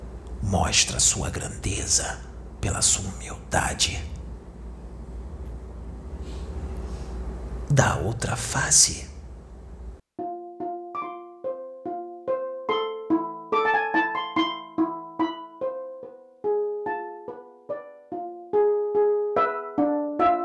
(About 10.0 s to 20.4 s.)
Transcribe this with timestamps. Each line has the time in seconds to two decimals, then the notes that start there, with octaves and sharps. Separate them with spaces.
10.19 F4
10.60 F4
10.95 D6
11.02 F4 C6
11.44 C5
11.86 F4
12.28 C5
12.69 A4 C6
13.10 E4
13.52 A4 D6
13.65 A5
13.74 G#5
13.94 E4 A5
14.15 C6
14.36 E4 C6
14.78 E4
15.19 E4 B5
15.61 C5
16.03 B4
16.44 G#4
16.86 F4 A5
17.28 B4
17.69 B4 D5
18.12 F4
18.53 G#4
18.95 G#4
19.36 B4 E5
19.78 D4
20.19 F4 E5